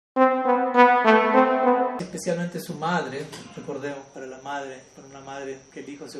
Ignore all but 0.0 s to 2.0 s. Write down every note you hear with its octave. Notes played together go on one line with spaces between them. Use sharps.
C4
B3
B3
A3
C4
B3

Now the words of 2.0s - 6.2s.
y especialmente su madre, recordemos, para la madre, para una madre, que el hijo se